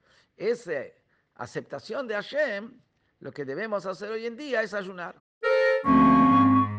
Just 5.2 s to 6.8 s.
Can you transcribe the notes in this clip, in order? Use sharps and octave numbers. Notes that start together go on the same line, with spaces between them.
A4 A#4 C5
D2 F3 A#3 C4 C#4 C#6
G#2